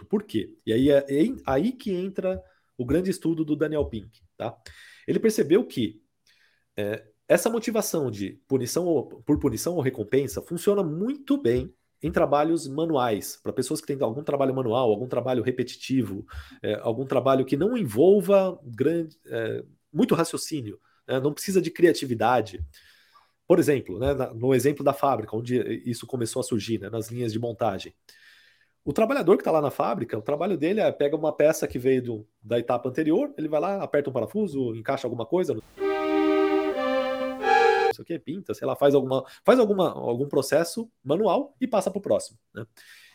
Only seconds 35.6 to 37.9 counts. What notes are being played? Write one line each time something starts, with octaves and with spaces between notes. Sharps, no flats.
D#4 G4
C4 D5
G4 A4 A#4 G5 G#5